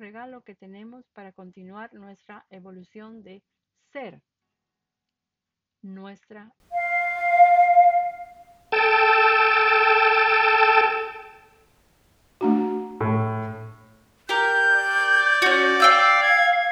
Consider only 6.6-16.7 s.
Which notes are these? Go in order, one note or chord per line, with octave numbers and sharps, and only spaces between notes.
F5
A4 G5 A5
A3 D4 F#4
A2
G4 A#4 G6
D5
C#4 F#4
F5 G5 E6 G6
G#6